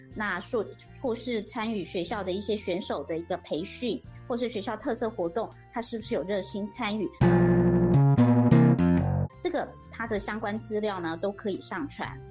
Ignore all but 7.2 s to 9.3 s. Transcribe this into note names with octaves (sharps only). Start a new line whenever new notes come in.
B1 F3
C#3
A#2 B3
C3 E3 A#3
F2
F#1